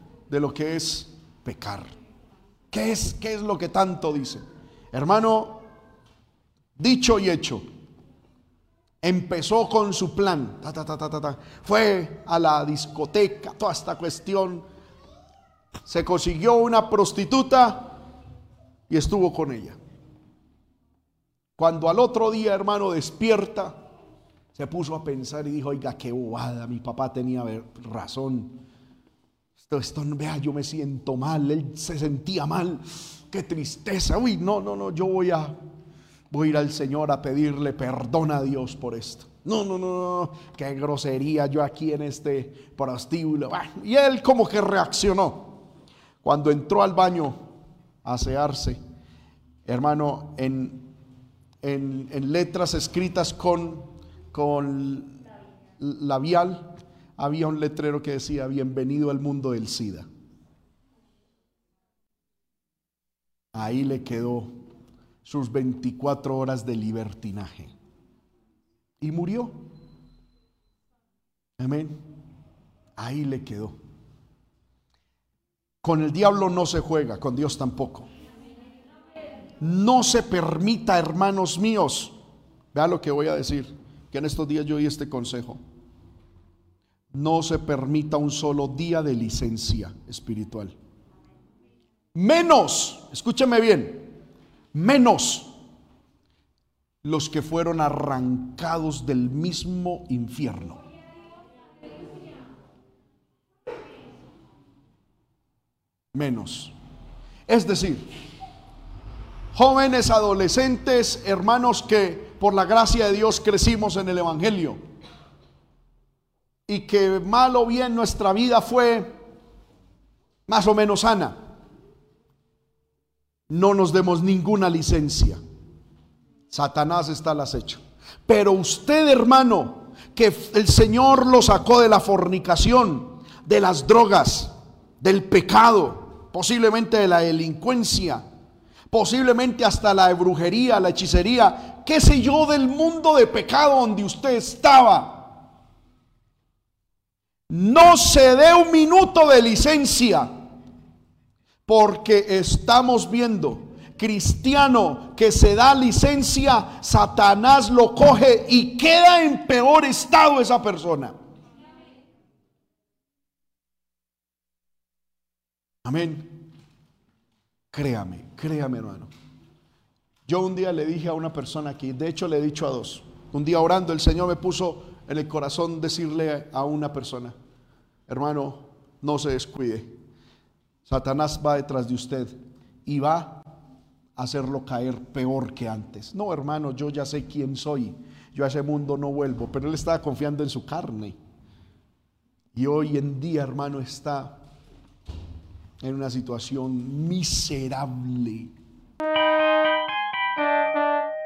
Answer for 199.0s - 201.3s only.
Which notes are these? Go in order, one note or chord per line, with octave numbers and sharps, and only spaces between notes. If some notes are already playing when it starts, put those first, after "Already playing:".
Already playing: D#4
G5 B5
G#5 C6
G5 B5
G#5 C6
G5 B5
D4 D#5 G5
D4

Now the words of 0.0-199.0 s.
de lo que es pecar. ¿Qué es, qué es lo que tanto dice? Hermano, dicho y hecho. Empezó con su plan. Fue a la discoteca, toda esta cuestión se consiguió una prostituta y estuvo con ella. Cuando al otro día, hermano, despierta, se puso a pensar y dijo, oiga, qué bobada, mi papá tenía razón. Esto, vea, yo me siento mal, él se sentía mal, qué tristeza. Uy, no, no, no, yo voy a, voy a ir al Señor a pedirle perdón a Dios por esto. No, no, no, no, qué grosería yo aquí en este prostíbulo. Y él como que reaccionó. Cuando entró al baño a asearse, hermano, en, en, letras escritas con, con labial, había un letrero que decía, bienvenido al mundo del SIDA. Ahí le quedó sus 24 horas de libertinaje. Y murió. Amén. Ahí le quedó. Con el diablo no se juega, con Dios tampoco. No se permita, hermanos míos, vea lo que voy a decir, que en estos días yo oí este consejo. No se permita un solo día de licencia espiritual. Menos, escúcheme bien, menos los que fueron arrancados del mismo infierno. menos. Es decir, jóvenes, adolescentes, hermanos que por la gracia de Dios crecimos en el Evangelio y que mal o bien nuestra vida fue más o menos sana. No nos demos ninguna licencia. Satanás está al acecho. Pero usted, hermano, que el Señor lo sacó de la fornicación, de las drogas, del pecado, posiblemente de la delincuencia, posiblemente hasta la brujería, la hechicería, qué sé yo, del mundo de pecado donde usted estaba. No se dé un minuto de licencia, porque estamos viendo cristiano que se da licencia, Satanás lo coge y queda en peor estado esa persona. Amén. Créame, créame hermano. Yo un día le dije a una persona aquí, de hecho le he dicho a dos, un día orando el Señor me puso en el corazón decirle a una persona, hermano, no se descuide. Satanás va detrás de usted y va a hacerlo caer peor que antes. No, hermano, yo ya sé quién soy. Yo a ese mundo no vuelvo, pero él estaba confiando en su carne. Y hoy en día, hermano, está en una situación miserable,